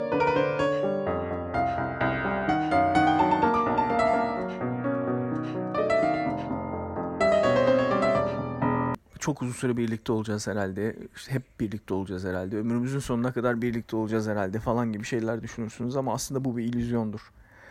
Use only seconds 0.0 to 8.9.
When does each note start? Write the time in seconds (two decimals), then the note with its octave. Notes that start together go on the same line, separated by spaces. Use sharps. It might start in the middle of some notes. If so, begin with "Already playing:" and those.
Already playing: D3 A#3 C#5 D5
0.12 D3 B4
0.20 A#4
0.27 B4
0.36 D3 C5
0.59 D3 C#5
0.83 G3
1.07 F2
1.30 F2
1.54 C2 F5
1.78 C2
2.01 C2
2.25 G3
2.48 D#3 F#5
2.71 F#2 F5
2.95 D#3 F#5
3.07 G5
3.19 F#3 A5
3.31 A5
3.42 A#3 A5
3.54 D6
3.66 B1
3.78 A5
3.90 A#3 F5
3.99 E5
4.07 F5
4.13 A#3
4.37 F#3
4.61 B2
4.84 C#4
5.07 B2
5.31 D#3
5.55 F#3
5.74 D5
5.78 A3 D#5
5.90 E5
6.02 D#3 F5
6.14 F5
6.26 F1
6.50 F1
6.73 F2
6.96 F2
7.20 G3 E5
7.32 D#5
7.43 B2 C#5
7.56 C5
7.67 C4 C5
7.78 C#5
7.91 G3 D5
8.02 E5
8.15 E1 D5
8.38 E1
8.62 E1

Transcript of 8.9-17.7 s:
çok uzun süre birlikte olacağız herhalde. hep birlikte olacağız herhalde. Ömrümüzün sonuna kadar birlikte olacağız herhalde falan gibi şeyler düşünürsünüz ama aslında bu bir illüzyondur.